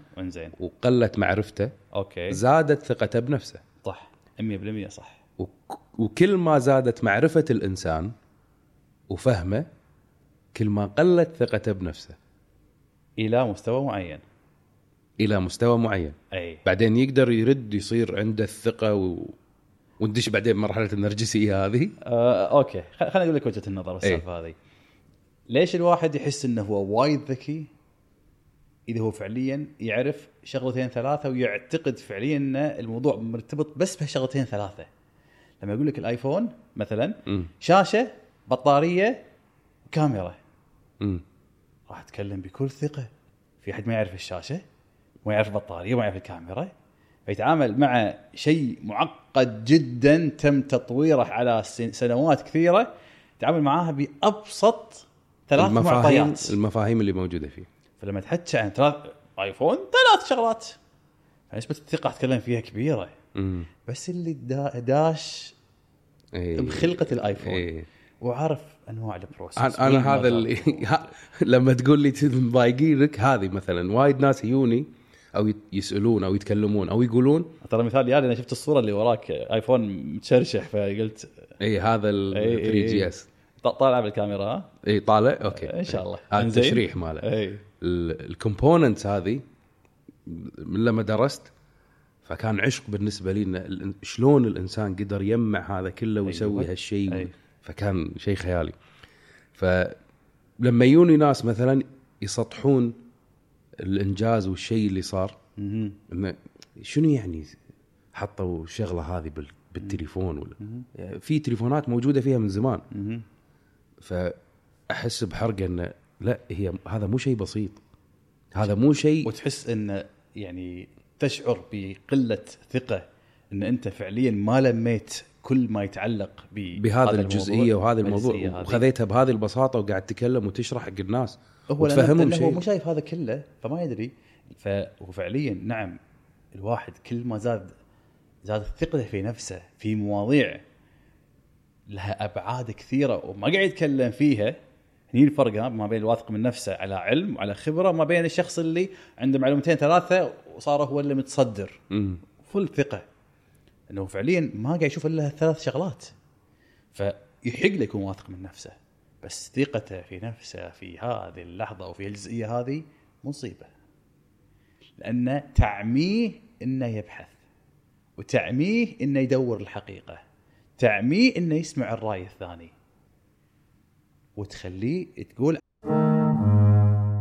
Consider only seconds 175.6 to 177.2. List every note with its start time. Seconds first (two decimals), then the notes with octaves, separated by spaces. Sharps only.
175.85 D#3 A3
176.36 G#2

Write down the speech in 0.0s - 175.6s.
إنزين. وقلت معرفته. okay. زادت ثقته بنفسه. صح. 100% صح. وك- وكل ما زادت معرفة الإنسان وفهمه كل ما قلت ثقته بنفسه. إلى مستوى معين. إلى مستوى معين. أي. بعدين يقدر يرد يصير عنده الثقة و... وندش بعدين مرحلة النرجسية هذه. آه، أوكي. خليني أقول لك وجهة النظر بالسالفه هذه. ليش الواحد يحس إنه هو وايد ذكي؟ إذا هو فعليا يعرف شغلتين ثلاثة ويعتقد فعليا إن الموضوع مرتبط بس بهالشغلتين ثلاثة. لما يقول لك الآيفون مثلا مم. شاشة بطارية كاميرا. راح أتكلم بكل ثقة. في أحد ما يعرف الشاشة ما يعرف البطارية ما يعرف الكاميرا. فيتعامل مع شيء معقد جدا تم تطويره على سن- سنوات كثيرة. يتعامل معاها بأبسط ثلاث المفاهيم معطيات. المفاهيم اللي موجودة فيه. فلما تحكي عن ثلاث آيفون ثلاث شغلات. فنسبة الثقة اتكلم فيها كبيرة. امم بس اللي دا- داش إيه. بخلقة الآيفون. إيه. وعرف أنواع البروسيس أنا أنا هذا اللي لما تقول لي مضايقينك هذه مثلا. وايد ناس يجوني أو يسألون أو يتكلمون أو يقولون. ترى مثال يعني أنا شفت الصورة اللي وراك آيفون متشرشح فقلت اي هذا ال إي إي 3 جي. اس طالع بالكاميرا اي طالع؟ أوكي. إن شاء الله. هذا. التشريح ماله. اي الكومبوننتس هذه من لما درست فكان عشق بالنسبة لي شلون الإنسان قدر يجمع هذا كله ويسوي أيوة. هالشيء. أي. فكان شيء خيالي. فلما يجوني ناس مثلا يسطحون الإنجاز والشيء اللي صار شنو يعني حطوا الشغلة هذه بال- بالتليفون ولا؟ يعني في تليفونات موجودة فيها من زمان. فأحس بحرقه انه لا هي هذا مو شيء بسيط. هذا مو شيء وتحس إن يعني تشعر بقلة ثقة إن أنت فعليا ما لميت كل ما يتعلق ب- بهذه هذا الجزئية وهذا الموضوع. وخذيتها بهذه البساطة وقاعد تتكلم وتشرح حق الناس هو وتفهمهم لأنه هو مو شيء شايف هذا كله فما يدري. فهو فعليا نعم الواحد كل ما زاد زادت ثقته في نفسه في مواضيع لها أبعاد كثيرة وما قاعد يتكلم فيها هني الفرق ما بين الواثق من نفسه على علم وعلى خبرة ما بين الشخص اللي عنده معلومتين ثلاثة وصار هو اللي متصدر. فل ثقة. إنه فعليا ما قاعد يشوف إلا ثلاث شغلات. فيحق له يكون واثق من نفسه. بس ثقته في نفسه في هذه اللحظة وفي الجزئية هذه مصيبة. لأن تعميه إنه يبحث وتعميه إنه يدور الحقيقة تعميه إنه يسمع الرأي الثاني. وتخليه تقول